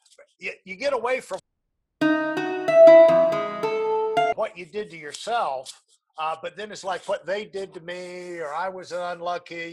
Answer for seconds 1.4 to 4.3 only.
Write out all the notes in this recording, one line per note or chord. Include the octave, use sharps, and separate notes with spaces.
D#4
F#4
E5
E4
F2
G#3
A4
F5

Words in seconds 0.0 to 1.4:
you, you get away from